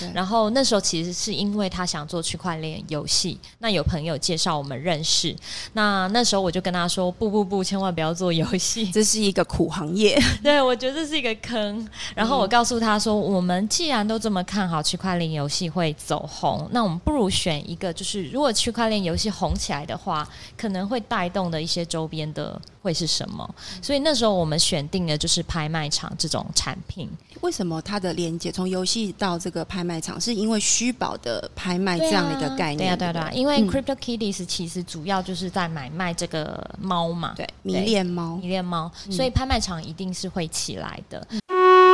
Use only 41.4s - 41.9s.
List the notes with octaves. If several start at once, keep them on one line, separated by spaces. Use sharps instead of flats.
F#4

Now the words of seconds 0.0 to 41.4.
然后那时候其实是因为他想做区块链游戏，那有朋友介绍我们认识。那那时候我就跟他说不不不，千万不要做游戏， 这是一个苦行业。对我觉得这是一个坑。然后我告诉他说，我们既然都这么看好区块链游戏会走红，那我们不如选一个，就是如果区块链游戏红起来的话，可能会带动的一些周边的会是什么？所以那时候我们选定的就是拍卖场这种产品。为什么它的连接从游戏到这个拍卖场，是因为虚宝的拍卖这样的一个概念？对啊，对啊，因为 Crypto Kitties 其实主要就是在买卖这个。猫嘛，对，迷恋猫，迷恋猫，所以拍卖场一定是会起来来的。